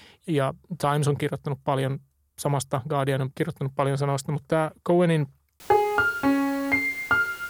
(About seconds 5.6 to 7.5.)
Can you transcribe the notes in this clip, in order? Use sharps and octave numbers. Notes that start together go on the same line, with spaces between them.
G#4
F6
C#4
C7
F6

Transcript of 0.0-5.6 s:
Ja Times on kirjoittanut paljon samasta, Guardian on kirjoittanut paljon sanoista, mutta tämä Cohenin